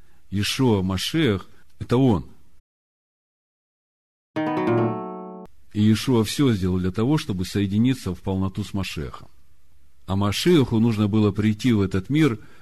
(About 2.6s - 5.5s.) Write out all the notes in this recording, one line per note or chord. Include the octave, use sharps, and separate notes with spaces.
D#3
B3
F#3
A#2
A3